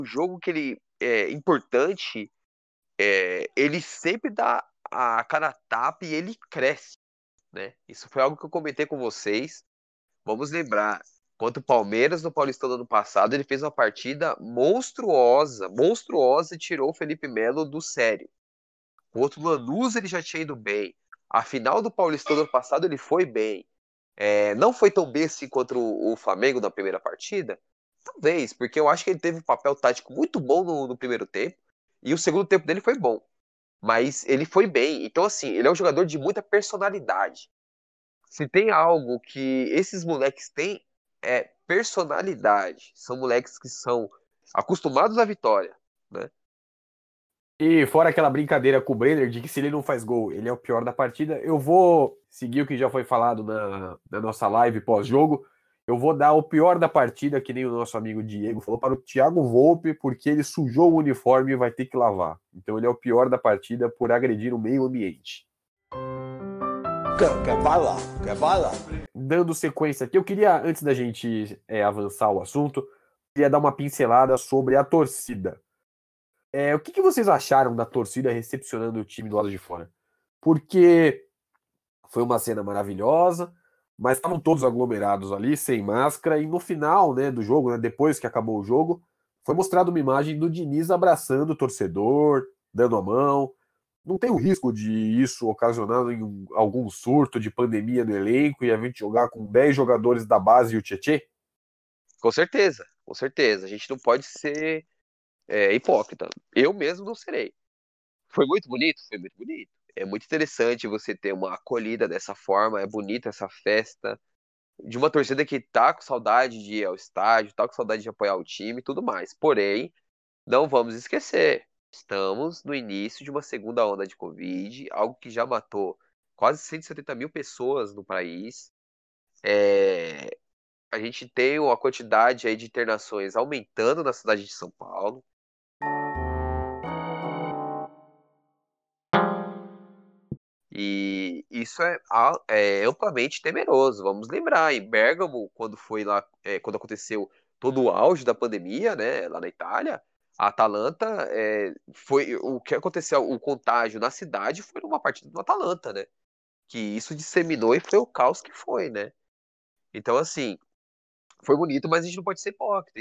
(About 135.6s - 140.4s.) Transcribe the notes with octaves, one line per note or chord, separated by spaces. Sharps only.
D3 F#3 A3 A5 A#6
D#2 C3 G5
E3 B3 C#4 D#4 F#5
D3 G#3 C4 F#4
F3 G3 G#3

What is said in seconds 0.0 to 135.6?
jogo que ele é importante, é, ele sempre dá a cara tapa e ele cresce né? Isso foi algo que eu comentei com vocês. Vamos lembrar, contra o Palmeiras no Paulistão do ano passado, ele fez uma partida monstruosa, monstruosa e tirou o Felipe Melo do sério. O outro Lanús ele já tinha ido bem. A final do Paulistão do ano passado ele foi bem. É, não foi tão bem assim contra o, o, Flamengo na primeira partida? Talvez, porque eu acho que ele teve um papel tático muito bom no, no primeiro tempo e o segundo tempo dele foi bom mas ele foi bem. Então, assim, ele é um jogador de muita personalidade. Se tem algo que esses moleques têm, é personalidade. São moleques que são acostumados à vitória, né? E fora aquela brincadeira com o Brenner de que se ele não faz gol, ele é o pior da partida, eu vou seguir o que já foi falado na, na nossa live pós-jogo eu vou dar o pior da partida, que nem o nosso amigo Diego falou, para o Thiago Volpe, porque ele sujou o uniforme e vai ter que lavar. Então ele é o pior da partida por agredir o meio ambiente. Quer, quer bala? Quer bala? Dando sequência aqui, eu queria, antes da gente é, avançar o assunto, queria dar uma pincelada sobre a torcida. É, o que, que vocês acharam da torcida recepcionando o time do lado de fora? Porque foi uma cena maravilhosa, mas estavam todos aglomerados ali, sem máscara, e no final né, do jogo, né, depois que acabou o jogo, foi mostrada uma imagem do Diniz abraçando o torcedor, dando a mão. Não tem o risco de isso ocasionar um, algum surto de pandemia no elenco e a gente jogar com 10 jogadores da base e o Tietê? Com certeza, com certeza. A gente não pode ser é, hipócrita. Eu mesmo não serei. foi muito bonito, foi muito bonito. É muito interessante você ter uma acolhida dessa forma, é bonita essa festa de uma torcida que tá com saudade de ir ao estádio, tá com saudade de apoiar o time e tudo mais. Porém, não vamos esquecer, estamos no início de uma segunda onda de Covid, algo que já matou quase 170 mil pessoas no país. É, a gente tem uma quantidade aí de internações aumentando na cidade de São Paulo.